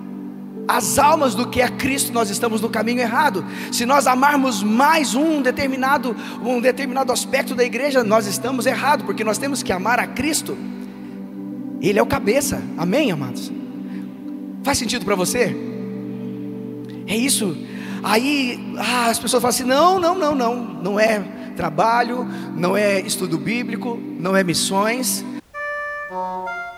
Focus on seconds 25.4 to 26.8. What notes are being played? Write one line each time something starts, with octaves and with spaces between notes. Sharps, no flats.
D5
F#3
F5